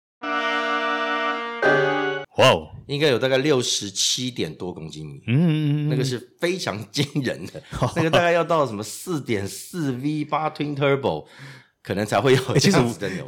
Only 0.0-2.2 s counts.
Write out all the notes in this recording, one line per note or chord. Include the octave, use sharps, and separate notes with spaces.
A#3 D4 E5 F#5
D3 C#4 G4 G#4 C#5 D#5 F#5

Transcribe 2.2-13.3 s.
哇哦，应该有大概六十七点多公斤米。嗯嗯嗯，那个是非常惊人的，那个大概要到什么四点四 V 八 Twin Turbo。可能才会有 这样子的扭力。